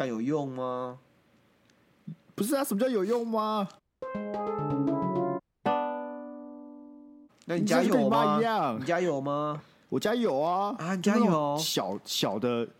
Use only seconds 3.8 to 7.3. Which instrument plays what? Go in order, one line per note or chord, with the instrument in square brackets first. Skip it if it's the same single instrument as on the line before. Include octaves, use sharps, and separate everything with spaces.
[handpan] C5
G#3
G#4
A4
D3
C#3
E4
F#3
F4
[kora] B3 D4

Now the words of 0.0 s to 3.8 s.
该有用吗？不是啊，什么叫有用吗？